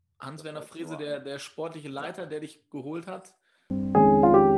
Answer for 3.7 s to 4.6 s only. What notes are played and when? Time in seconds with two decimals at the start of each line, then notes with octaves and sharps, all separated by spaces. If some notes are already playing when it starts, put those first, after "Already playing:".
Already playing: G2 G3 C4
3.95 F2 D#3 G#3 C#4 G#4
4.23 F4
4.34 G4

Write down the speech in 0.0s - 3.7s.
Hans-Werner Frese, der, der sportliche Leiter, der dich geholt hat.